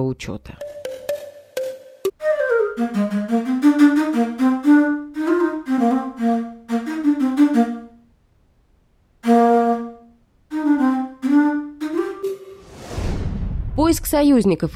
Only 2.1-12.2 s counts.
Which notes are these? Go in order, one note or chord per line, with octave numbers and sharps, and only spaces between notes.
D#5
D5
C5
A#4
G#4
A#3
G#3
G#3
A#3
C4
D4
D4
D#4
A#3
C4
D4
D#4
F4
D#4
C4
A#3
C4
A#3
A#3
D#4
D4
C4
D4
A#3
A#3
D#4
D4
C4
C4
D4
D#4
F4
G4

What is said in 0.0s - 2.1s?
учета.